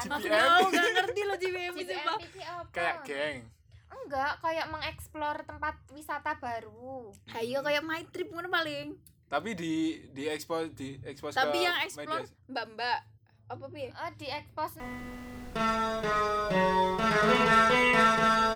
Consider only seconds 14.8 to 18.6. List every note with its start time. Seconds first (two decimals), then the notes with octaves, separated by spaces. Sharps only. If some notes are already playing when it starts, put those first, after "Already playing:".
Already playing: B3
15.55 A3
16.03 G#3
16.50 F#3
16.98 A3
17.11 G#3
17.23 A3
17.29 B3
17.35 A3
17.46 A3
17.70 B3
17.93 A3
18.18 A3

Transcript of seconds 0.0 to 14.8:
Aku tahu nggak ngerti lo GPMP apa? Kayak geng. enggak kayak mengeksplor tempat wisata baru. Ayo kayak main trip ngono paling. Tapi di di expose di expose tapi yang explore mbak-mbak apa piye? Oh di expose